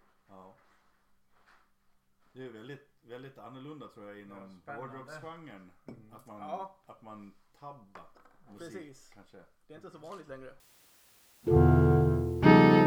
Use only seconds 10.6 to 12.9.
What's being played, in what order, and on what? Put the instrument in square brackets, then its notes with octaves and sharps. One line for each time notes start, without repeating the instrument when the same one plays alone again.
[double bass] E2 B2 [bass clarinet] D3 [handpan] F4 A4
[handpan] C#3 F3 G#4 [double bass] G3 [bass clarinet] B3 [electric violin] D#4 A4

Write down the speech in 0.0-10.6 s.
Ja. Det är väldigt, väldigt annorlunda tror jag Ja, inom spännande. hårdrocksgenren. Mm. Att, man, Ja. att man tabbar musik Precis. kanske. Det är inte så vanligt längre.